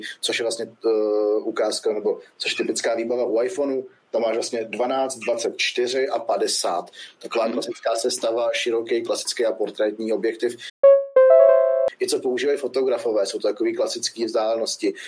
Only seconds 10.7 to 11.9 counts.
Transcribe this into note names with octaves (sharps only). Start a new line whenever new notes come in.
C#5
C5
E5
C#5
C5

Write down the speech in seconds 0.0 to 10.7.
což je vlastně uh, ukázka, nebo což je typická výbava u iPhoneu, tam máš vlastně 12, 24 a 50. Taková hmm. klasická sestava, široký klasický a portrétní objektiv.